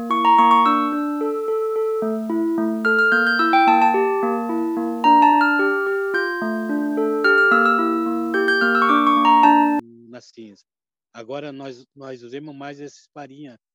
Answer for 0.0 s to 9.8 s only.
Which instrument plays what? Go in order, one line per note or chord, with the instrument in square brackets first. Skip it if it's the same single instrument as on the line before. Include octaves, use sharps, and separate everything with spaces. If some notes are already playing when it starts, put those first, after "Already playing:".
Already playing: [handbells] A#3
E4 C#6
A#5
A#3 C#6
C#6
D4 E6
D4
A4
A4
A4
A3
E4
A3
A4 F6
F6
A#3 G6
G6
E4 E6
G5
A#3 A5
A5
G4
A#3
E4
A#3
D4 A#5
A5
D4
F6
G4
G4
F4 G6
A3
D4
A4
G4 F6
F6
A#3 E6
E6
E4
A#3
G4 G6
G6
A#3 F6
E6
C#6
D4 D6
C#6
A#3
A#5
D4 A5